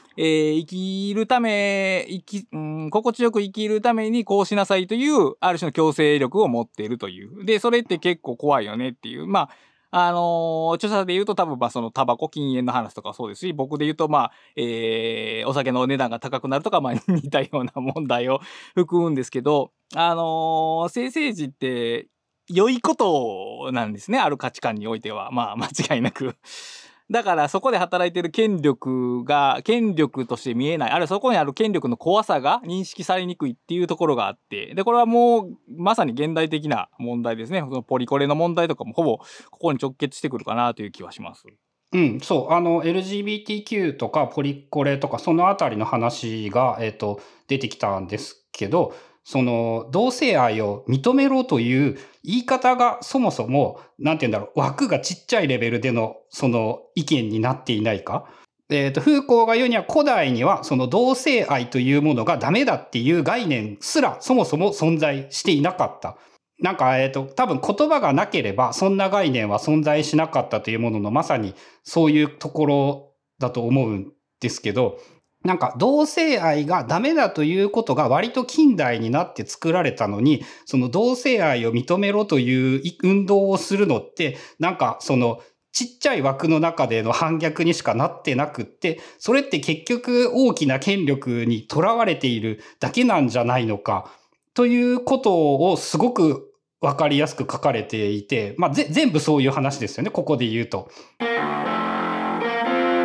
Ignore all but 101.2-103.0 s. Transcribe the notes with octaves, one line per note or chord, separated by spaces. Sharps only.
A#3
D2
F2 A3
A#3 A#4
C4 F4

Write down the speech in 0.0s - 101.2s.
えー生きるため、生き、うん、心地よく生きるためにこうしなさいという、ある種の強制力を持っているという。で、それって結構怖いよねっていう。まあ、あのー著者で言うと多分、まあ、その、タバコ禁煙の話とかそうですし、僕で言うと、まあ、えーお酒の値段が高くなるとか、まあ、似たような問題を含むんですけど、あのー性政治って、良いことなんですね。ある価値観においては。まあ、間違いなく。だからそこで働いてる権力が、権力として見えない。あるいはそこにある権力の怖さが認識されにくいっていうところがあって。で、これはもう、まさに現代的な問題ですね。そのポリコレの問題とかもほぼ、ここに直結してくるかなという気はします。うん、そう。あの、LGBTQ とかポリコレとか、そのあたりの話が、えっ、ー、と、出てきたんですけど、その、同性愛を認めろという言い方がそもそも、なんて言うんだろう、枠がちっちゃいレベルでの、その意見になっていないか。えっ、ー、と、フーコーが言うには古代にはその同性愛というものがダメだっていう概念すらそもそも存在していなかった。なんか、えっ、ー、と、多分言葉がなければそんな概念は存在しなかったというもののまさにそういうところだと思うんですけど、なんか同性愛がダメだということが割と近代になって作られたのに、その同性愛を認めろという運動をするのって、なんかそのちっちゃい枠の中での反逆にしかなってなくって、それって結局大きな権力にとらわれているだけなんじゃないのか、ということをすごくわかりやすく書かれていて、まあ、全部そういう話ですよね、ここで言うと。